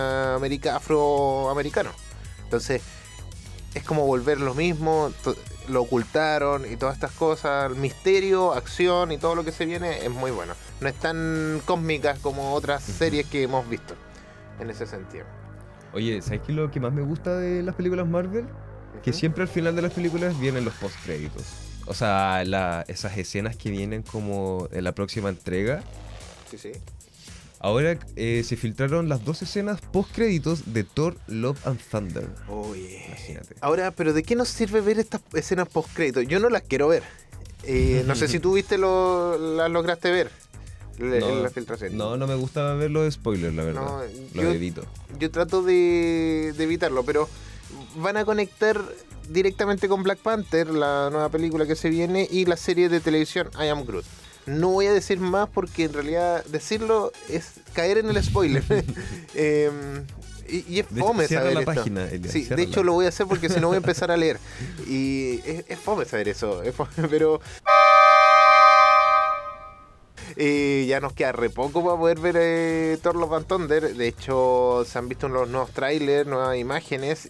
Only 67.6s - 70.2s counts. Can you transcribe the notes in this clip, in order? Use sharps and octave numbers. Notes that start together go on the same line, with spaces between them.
D5 D#5 G5 C6 D6 D#6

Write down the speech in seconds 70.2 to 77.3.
eh, ya nos queda re poco para poder ver eh, Thor Love and Thunder. De hecho, se han visto los nuevos trailers, nuevas imágenes.